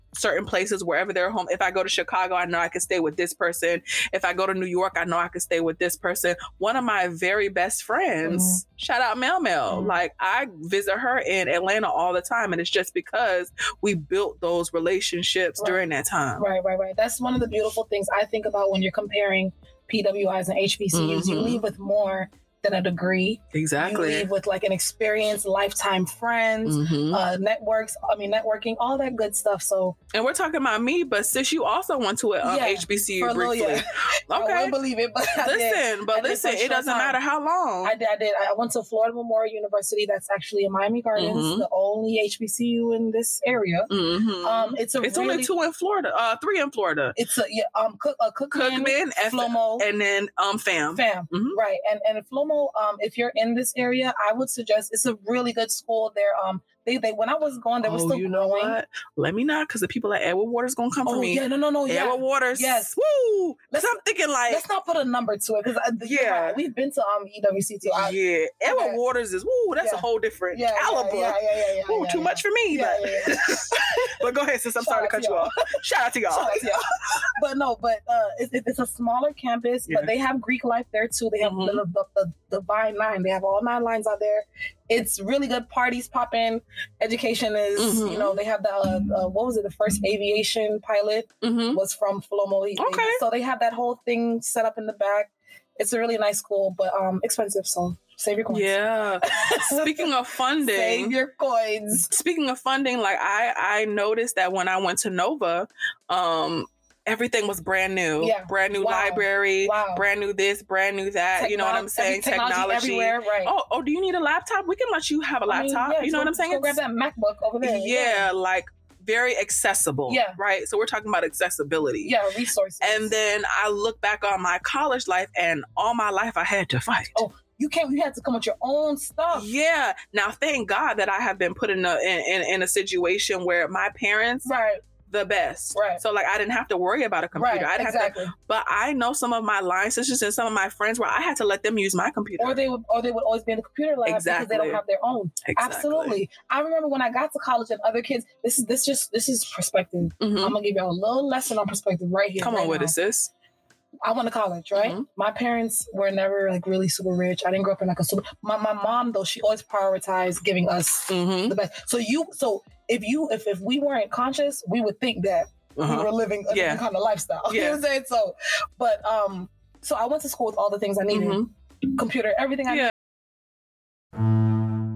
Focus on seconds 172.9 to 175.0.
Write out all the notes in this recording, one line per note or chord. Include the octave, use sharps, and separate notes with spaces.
A2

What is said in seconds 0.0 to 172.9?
certain places wherever they're home if i go to chicago i know i can stay with this person if i go to new york i know i can stay with this person one of my very best friends shout out mel mel Mhm. like i visit her in atlanta all the time and it's just because we built those relationships Right. during that time Right, right, right. That's one of the beautiful things I think about when you're comparing PWIs and HBCUs. You Mhm. leave with more than a degree. You exactly leave with like an experience, lifetime friends, Mhm. uh, networks. I mean, networking, all that good stuff. So and we're talking about me but sis you also went to a um, Yeah, hbcu for a little, briefly yeah. I okay wouldn't believe it, but I listen but I listen it doesn't time. matter how long I did. I did. I went to Florida Memorial University. That's actually in Miami Gardens, Mhm. the only HBCU in this area. Mhm. Um, it's a it's really, only two in Florida, uh, three in Florida. It's a yeah, um, cook, uh, Cookman, Cookman, F- Flomo, and then um, fam. Fam, Mhm. right? And and Flomo, um, if you're in this area, I would suggest it's a really good school. There, um, they they when I was going, they were oh, still you know growing. what? Let me not, because the people at Edward Waters gonna come for Oh me. yeah, no, no, no, yeah. Edward Waters, Yes. woo. Let's- I'm thinking like, Let's not put a number to it because Yeah. we've been to um EWC too. I- yeah, Edward okay. Waters is woo. That's a whole different yeah, caliber. Yeah, yeah, yeah, yeah, yeah, too yeah. much for me. Yeah, but, yeah, yeah. but go ahead, sis. I'm Shout sorry to cut to you off. Shout out to y'all. Shout out to y'all. but no, but uh, it, it- it's a smaller campus, but they have Greek life there too. They have the, the, the, the Divine Nine. They have all nine lines out there. It's really good. Parties popping. Education is, Mhm. you know, they have the uh, uh, what was it? The first aviation pilot hmm was from Flomo. Okay. so they have that whole thing set up in the back. It's a really nice school, but um, expensive. So save your coins. Yeah. Speaking of funding, save your coins. speaking of funding, like I I noticed that when I went to Nova, um, everything was brand new. Yeah. Brand new Wow. library, Wow. brand new this, brand new that. you know what I'm saying? Technology. everywhere, right? Oh, oh, do you need a laptop? We can let you have a I mean, laptop. yeah, you know so- what I'm saying? so grab that MacBook over there. yeah, like very accessible. Yeah. Right. So we're talking about accessibility. yeah, resources. And then I look back on my college life, and all my life I had to fight. Oh, you can't. You had to come with your own stuff. Yeah. Now, thank God that I have been put in a in, in, in a situation where my parents Right, the best. Right. So like I didn't have to worry about a computer. right, I didn't exactly. have to but I know some of my line sisters and some of my friends where I had to let them use my computer. Or they would, or they would always be in the computer lab because they don't have their own. Exactly. Absolutely. I remember when I got to college and other kids. This is this just this is perspective. Mhm. I'm gonna give y'all a little lesson on perspective right here. Come right on with it, sis. I went to college, right? Mhm. My parents were never like really super rich. I didn't grow up in like a super. My, my mom though, she always prioritized giving us Mm-hmm. the best. So you, so if you, if if we weren't conscious, we would think that we Uh-huh. were living a Yeah. different kind of lifestyle. You know Yeah. what I'm saying? So, but um, so I went to school with all the things I needed, Mhm. computer, everything I Yeah.